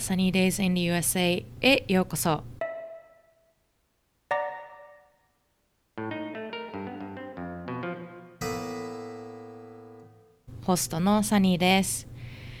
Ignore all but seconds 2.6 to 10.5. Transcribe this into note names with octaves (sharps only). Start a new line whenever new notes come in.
E5
D5 F#5 A#5 D6 A#6
A2
D#4
A3
A#4
G2
B3
G2
C4
F2
B2
F3
A2 A#3 B3 A4 E5 B5